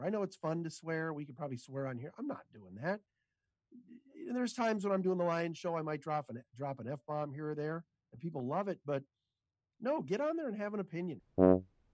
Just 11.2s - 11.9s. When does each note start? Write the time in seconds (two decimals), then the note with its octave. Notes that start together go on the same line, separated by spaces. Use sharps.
11.39 F#2